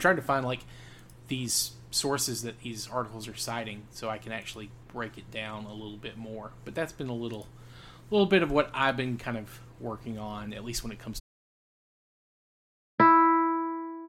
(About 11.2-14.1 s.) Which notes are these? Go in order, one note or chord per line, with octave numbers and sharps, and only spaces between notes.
E4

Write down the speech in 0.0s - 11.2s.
trying to find like these sources that these articles are citing, so I can actually break it down a little bit more. But that's been a little, little bit of what I've been kind of working on, at least when it comes